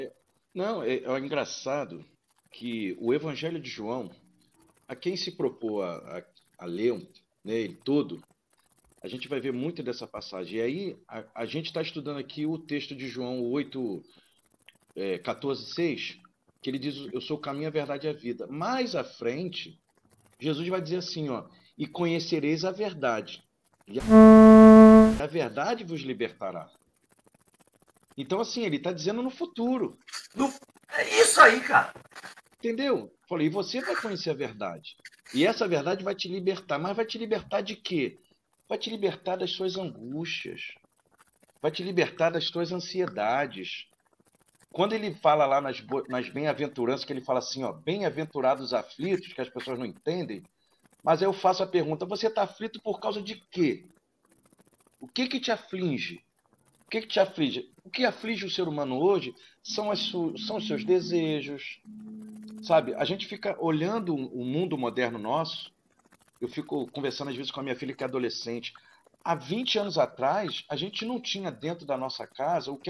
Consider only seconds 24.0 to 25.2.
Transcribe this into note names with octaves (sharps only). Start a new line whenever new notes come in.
A3